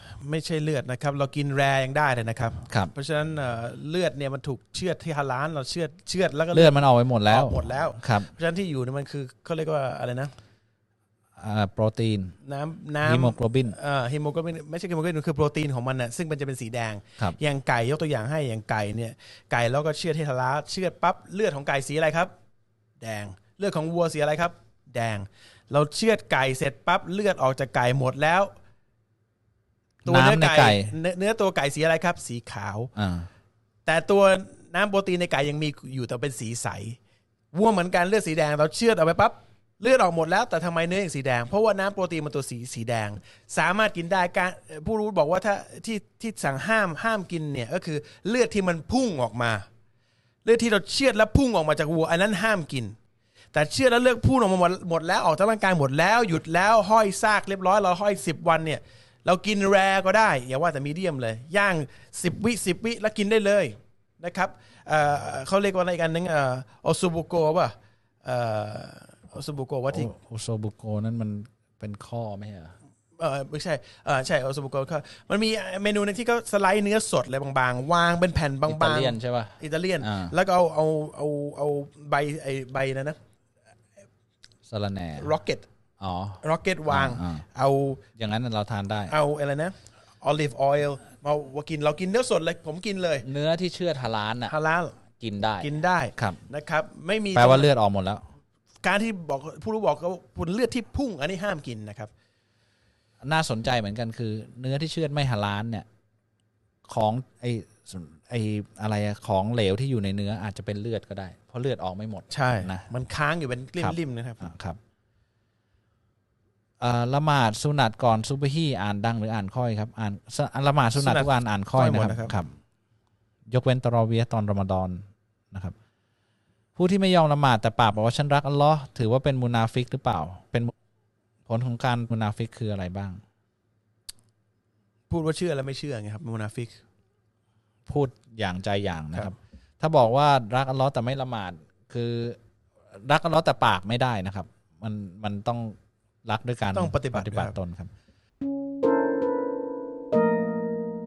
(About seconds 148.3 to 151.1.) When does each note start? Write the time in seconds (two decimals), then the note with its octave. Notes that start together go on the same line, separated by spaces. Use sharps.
148.41 C#4
148.83 C#4 D4 E4 A4 A#4 C5
149.22 B4
150.13 F3 A3 A#3 A#4 D#5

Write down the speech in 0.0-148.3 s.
ไม่ใช่เลือดนะครับ เรากิน rare ยังได้เลยนะครับครับเพราะฉะนั้นเอ่อเลือดเนี่ยมันถูกเชือดที่ฮาลาลเราเชือดเชือดแล้วก็เลือดมันออกไปหมดแล้วออกหมดแล้วครับเพราะฉะนั้นที่อยู่เนี่ยมันคือเขาเรียกว่าอะไรนะ อ่าโปรตีนน้ำน้ำฮีโมโกลบินเอ่อฮีโมโกลบินไม่ใช่ฮีโมโกลบินคือโปรตีนของมันน่ะซึ่งมันจะเป็นสีแดงครับอย่างไก่ยกตัวอย่างให้อย่างไก่เนี่ยไก่แล้วก็เชือดที่ฮาลาลเชือดปั๊บเลือดของไก่สีอะไรครับแดงเลือดของวัวสีอะไรครับแดงเราเชือดไก่เสร็จปั๊บเลือดออกจากไก่หมดแล้วตัวเนื้อน้ำในไก่ไก่เนื้อเนื้อตัวไก่สีอะไรครับ สีขาวอ่าแต่ตัวน้ำโปรตีนในไก่ยังมีอยู่แต่เป็นสีใสวัวเหมือนกันเลือดสีแดง เราเชือดเอาไปปั๊บเลือดออกหมดแล้วแต่ทำไมเนื้อยังสีแดง เพราะว่าน้ำโปรตีนมันตัวสีสีแดงสามารถกินได้การผู้รู้บอกว่าถ้าที่ที่สั่งห้ามห้ามกินเนี่ยก็คือเลือดที่มันพุ่งออกมาเลือดที่เราเชือดแล้วพุ่งออกมาจากวัว อันนั้นห้ามกินแต่เชือดแล้วเลือดพุ่งออกมาหมดหมดแล้วออกจากร่างกายหมดแล้วหยุดแล้วห้อยซากเรียบร้อยเราห้อยสิบวันเนี่ยเรากินแรก็ได้ อย่าว่าแต่มีเดียมเลย ย่างสิบวิสิบวิ แล้วกินได้เลยนะครับเอ่อเขาเรียกว่าอะไรกันนึงเอ่อโอซูบุโกป่ะเอ่อโอซูบุโกว่าที่โอโซบุโกนั้นมันเป็นข้อไหมเหรอเออไม่ใช่เออใช่โอซูบุโกก็มันมีเมนูหนึงที่เขาสไลด์เนื้อสดเลยบางๆ วางเป็นแผ่นบางอิๆตาเลียนใช่ป่ะอิตาเลียนอ่าแล้วก็เอาเอาเอาเอาใบไอใบนะนะสาระแหน่ร็อกเก็ตอ๋อร็อกเก็ตวาง อ่า เอาอย่างนั้นเราทานได้ เอาอะไรนะออลิฟออยล์มาว่ากินเรากินเนื้อสดเลย ผมกินเลยเนื้อที่เชื่อดฮาลาลน่ะฮาลาลกินได้ กินได้ครับ นะครับ ไม่มี แปลว่าเลือดออกหมดแล้วการที่บอกผู้รู้บอกก็ผลเลือดที่พุ่ง อันนี้ห้ามกินนะครับน่าสนใจเหมือนกันคือ เนื้อที่เชื่อดไม่ฮาลาลเนี่ยของไอส่วนไออะไรอะของเหลวที่อยู่ในเนื้ออาจจะเป็นเลือดก็ได้เพ ราะเลือดออกไม่หมดใช่นะมันค้างอยู่เป็นครับริมๆนะครับอ่าครับอ่าละหมาดสุนัตก่อนซุบฮีอ่านดังหรืออ่านค่อยครับ อ่านสละหมาดสุนัตสุนัตทุกอ่านอ่านค่อยค่อยหมนะดครับนะครับครับยกเว้นตะรอเวียตอนรอมฎอนนะครับผู้ที่ไม่ยอมละหมาดแต่ปากบอกว่าฉันรักอัลลอฮ์ถือว่าเป็นมุนาฟิกหรือเปล่าเป็นผลของการมุนาฟิกคืออะไรบ้างพูดว่าเชื่อแล้วไม่เชื่อไงครับมูนาฟิกพูดอย่างใจอย่างนะคครัรับบถ้าบอกว่ารักอัลลอฮ์แต่ไม่ละหมาดคือรักอัลลอฮ์แต่ปากไม่ได้นะครับมันมันต้องรักด้วยการต้องปฏิบัติปฏิบัติครับ ตนครับ